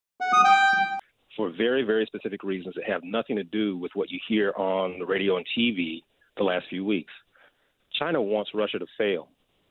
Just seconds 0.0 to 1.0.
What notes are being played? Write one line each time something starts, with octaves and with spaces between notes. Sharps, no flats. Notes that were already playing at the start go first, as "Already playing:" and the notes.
F#5
D#6
G5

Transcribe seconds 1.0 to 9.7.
for very very specific reasons that have nothing to do with what you hear on the radio and TV the last few weeks. China wants Russia to fail,